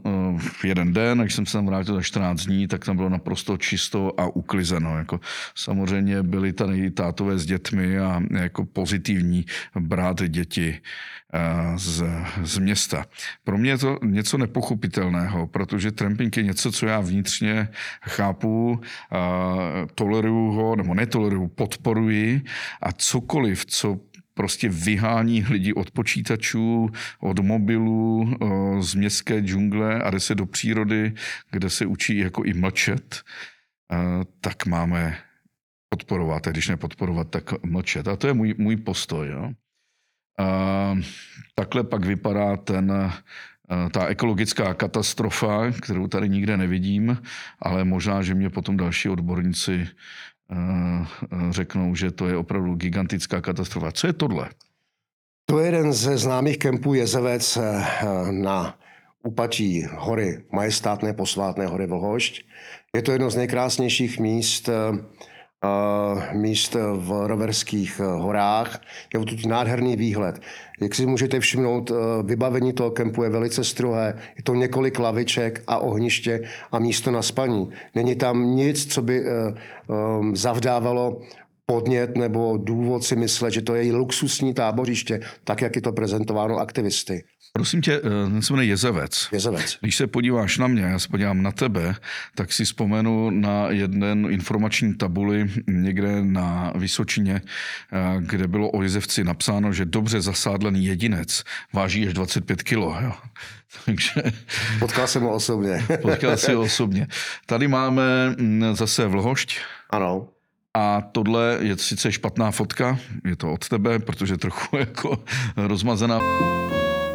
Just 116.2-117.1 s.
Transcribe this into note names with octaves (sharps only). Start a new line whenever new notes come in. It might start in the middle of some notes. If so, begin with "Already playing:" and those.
Already playing: F1 C5
F3
D#2 C#5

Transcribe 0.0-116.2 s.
uh, v jeden den, když jsem se tam vrátil za 14 dní, tak tam bylo naprosto čisto a uklizeno. Jako, samozřejmě byli tady tátové s dětmi a jako pozitivní brát děti z, z města. Pro mě je to něco nepochopitelného, protože tramping je něco, co já vnitřně chápu, toleruju ho, nebo netoleruju, podporuji a cokoliv, co prostě vyhání lidi od počítačů, od mobilů, z městské džungle a jde se do přírody, kde se učí jako i mlčet, tak máme podporovat, a když nepodporovat, tak mlčet. A to je můj, můj postoj. Jo. A takhle pak vypadá ten, ta ekologická katastrofa, kterou tady nikde nevidím, ale možná, že mě potom další odborníci řeknou, že to je opravdu gigantická katastrofa. Co je tohle? To je jeden ze známých kempů Jezevec e, na úpatí hory, majestátné posvátné hory Vlhošť. Je to jedno z nejkrásnějších míst e, míst v Roverských horách. Je to nádherný výhled. Jak si můžete všimnout, vybavení toho kempu je velice strohé. Je to několik laviček a ohniště a místo na spaní. Není tam nic, co by zavdávalo podnět nebo důvod si myslet, že to je luxusní tábořiště, tak jak je to prezentováno aktivisty. Prosím tě, eh, ten se jmenuje Jezevec. Jezevec. Když se podíváš na mě, já se podívám na tebe, tak si vzpomenu na jeden informační tabuli někde na Vysočině, eh, kde bylo o Jezevci napsáno, že dobře zasádlený jedinec váží až 25 kilo. Jo. Takže... Potkal jsem ho osobně. Potkal si ho osobně. Tady máme mm, zase vlhošť. Ano. A tohle je sice špatná fotka, je to od tebe, protože trochu jako rozmazená